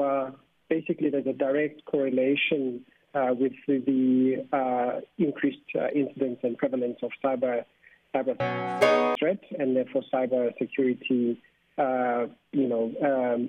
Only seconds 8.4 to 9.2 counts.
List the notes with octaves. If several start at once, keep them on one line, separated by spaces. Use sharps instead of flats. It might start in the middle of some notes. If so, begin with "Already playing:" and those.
Already playing: B2 F#3 C#4
B3 D#4 G#4 C#5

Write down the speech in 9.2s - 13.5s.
threats and therefore cyber security uh, you know, um,